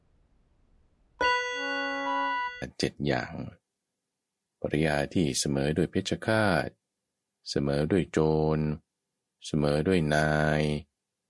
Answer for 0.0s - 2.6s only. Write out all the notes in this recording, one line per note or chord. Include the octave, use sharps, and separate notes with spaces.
B4 B5 F#6 B6 F7
C#4
B5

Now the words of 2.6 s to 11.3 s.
เจ็ดอย่างภรยาที่เสมอด้วยเพชฌฆาตเสมอด้วยโจรเสมอด้วยนาย